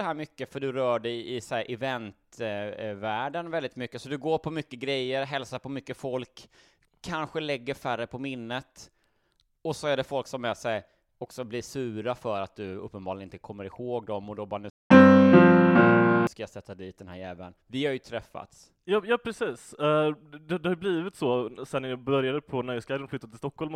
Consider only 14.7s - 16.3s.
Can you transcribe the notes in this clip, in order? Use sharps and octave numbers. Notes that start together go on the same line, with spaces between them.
G2 C4
F3
A#2